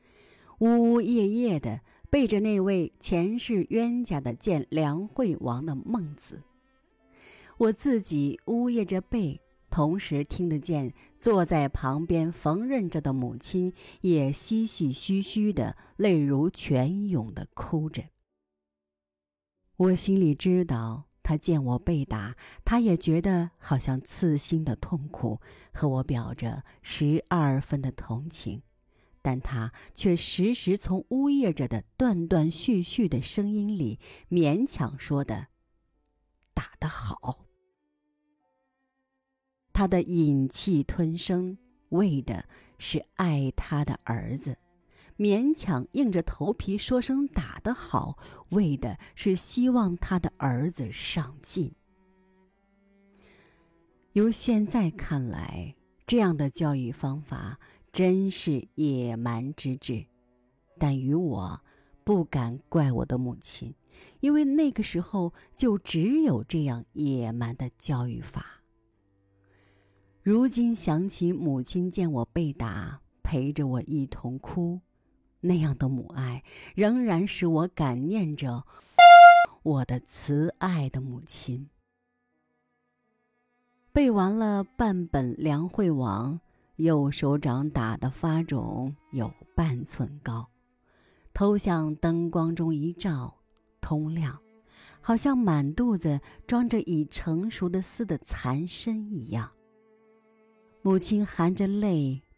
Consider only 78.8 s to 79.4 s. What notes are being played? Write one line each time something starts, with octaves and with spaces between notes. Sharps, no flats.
F5